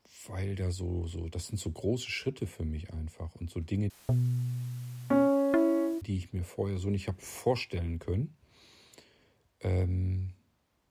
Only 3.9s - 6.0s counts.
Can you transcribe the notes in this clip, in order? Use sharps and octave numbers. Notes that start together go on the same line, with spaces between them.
B2
C#4
E4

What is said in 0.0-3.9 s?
weil da so, so, das sind so große Schritte für mich einfach und so Dinge,